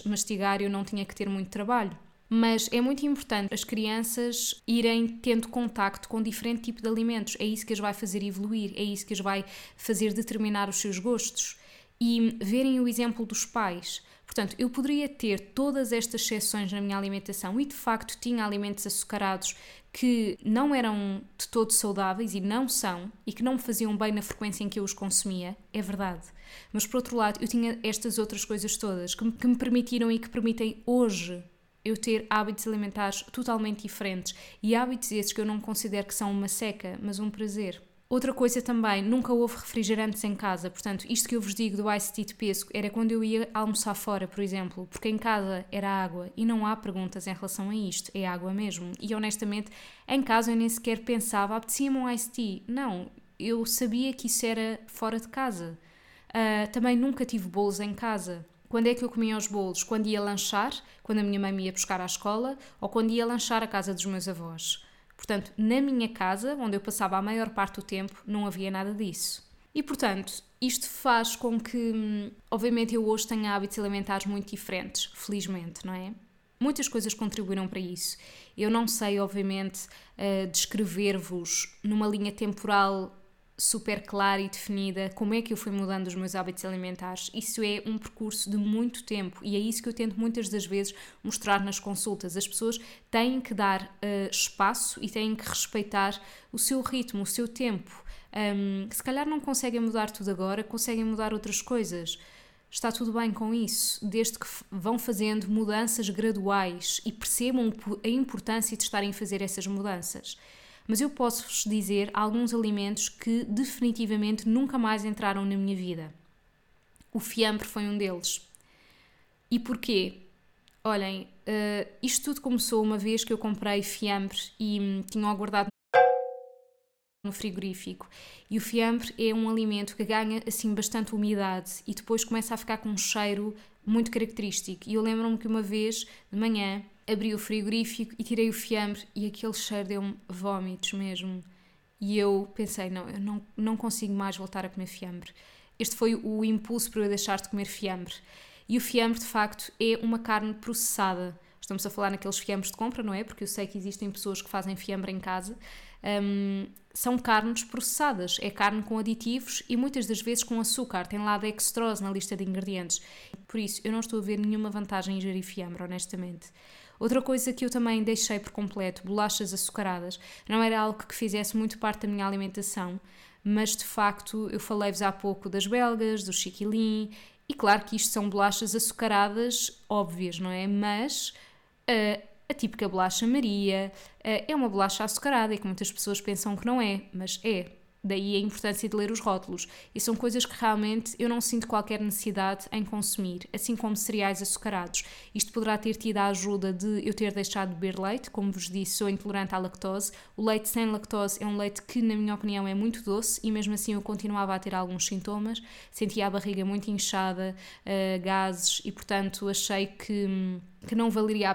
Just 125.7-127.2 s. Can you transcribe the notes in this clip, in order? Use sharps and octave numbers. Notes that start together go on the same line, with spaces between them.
B4 C5 F#5 G#5